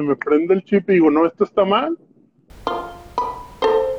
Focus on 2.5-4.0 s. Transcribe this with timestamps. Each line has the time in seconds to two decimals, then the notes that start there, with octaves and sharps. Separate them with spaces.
2.67 F4
3.18 B5
3.62 A4 C5